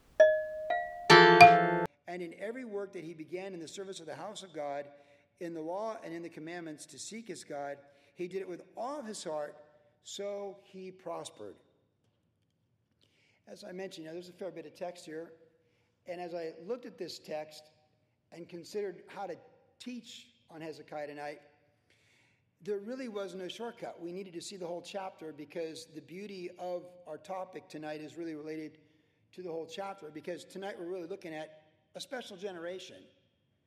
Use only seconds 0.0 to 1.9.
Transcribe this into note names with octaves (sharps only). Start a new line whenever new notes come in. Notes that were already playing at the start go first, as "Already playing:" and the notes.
D#5
F5
E3 F3 F4 G#4 A4 G#5
F5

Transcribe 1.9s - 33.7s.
and in every work that he began in the service of the house of God, in the law and in the commandments to seek his God, he did it with all of his heart, so he prospered. As I mentioned, know, there's a fair bit of text here. And as I looked at this text and considered how to teach on Hezekiah tonight, there really was no shortcut. We needed to see the whole chapter because the beauty of our topic tonight is really related to the whole chapter. Because tonight we're really looking at a special generation.